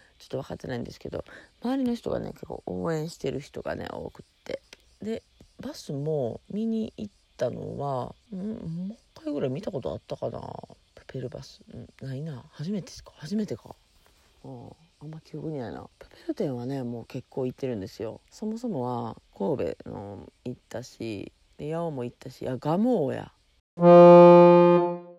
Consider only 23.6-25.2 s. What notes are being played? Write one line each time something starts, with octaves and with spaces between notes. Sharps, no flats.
F3